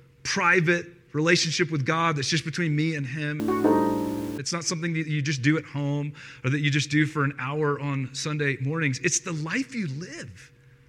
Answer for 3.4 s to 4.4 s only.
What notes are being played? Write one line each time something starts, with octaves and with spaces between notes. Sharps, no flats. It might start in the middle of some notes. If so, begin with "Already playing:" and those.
Already playing: A2 A3 D4
F#4
A2 G3 D4 D#4 A4 C5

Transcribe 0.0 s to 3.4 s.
private, relationship with God that's just between me and Him.